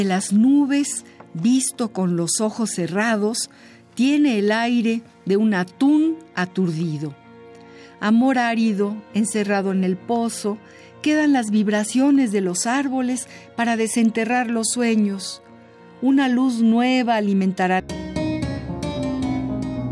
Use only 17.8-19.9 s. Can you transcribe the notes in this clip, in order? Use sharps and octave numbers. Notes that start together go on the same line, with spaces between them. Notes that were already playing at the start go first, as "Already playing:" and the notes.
Already playing: C#2
F#3 D#4
B2 D#4
C#2 C#4
F3
D4
C3
C4
B1 B3
G#3
D#4
B2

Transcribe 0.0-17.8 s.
las nubes, visto con los ojos cerrados, tiene el aire de un atún aturdido. Amor árido, encerrado en el pozo, quedan las vibraciones de los árboles para desenterrar los sueños. Una luz nueva alimentará